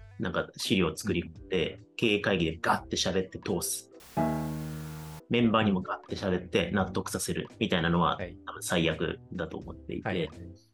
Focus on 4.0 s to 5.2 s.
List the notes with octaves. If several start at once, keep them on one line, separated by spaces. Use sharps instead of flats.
D#2 D#3 E5 G#5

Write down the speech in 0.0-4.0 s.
なんか資料を作り込んで、経営会議でガッて喋って通す。